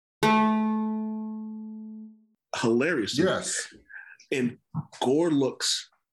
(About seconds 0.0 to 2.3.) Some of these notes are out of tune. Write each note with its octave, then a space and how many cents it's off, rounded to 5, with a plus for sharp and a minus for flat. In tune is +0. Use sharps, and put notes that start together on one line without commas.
A3 -20